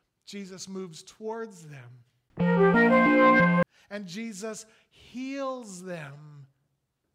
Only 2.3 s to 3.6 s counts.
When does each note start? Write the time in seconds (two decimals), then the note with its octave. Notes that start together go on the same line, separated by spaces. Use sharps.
2.40 F3 A#4
2.57 G4
2.73 A#3 A#4
2.89 C5
3.06 D4
3.39 F3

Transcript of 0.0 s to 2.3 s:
Jesus moves towards them